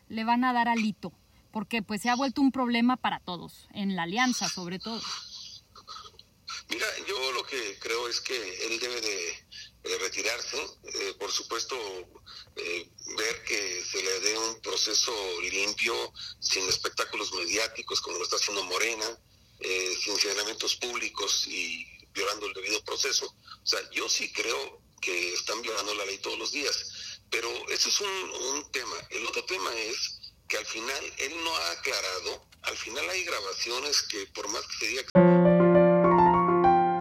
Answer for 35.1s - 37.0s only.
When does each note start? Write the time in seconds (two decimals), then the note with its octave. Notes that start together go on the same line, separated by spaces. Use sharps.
35.15 F3 C#5
35.45 D5
35.60 F4
35.75 D5
36.04 F4 C#6
36.11 A#5
36.18 A5
36.26 A#5
36.34 C#6
36.48 F4
36.64 G5